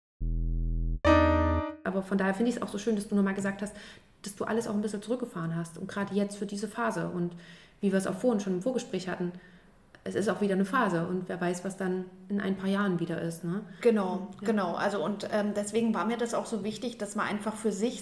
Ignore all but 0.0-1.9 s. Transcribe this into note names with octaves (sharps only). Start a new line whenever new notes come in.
E1
E2 D4 D#4 D5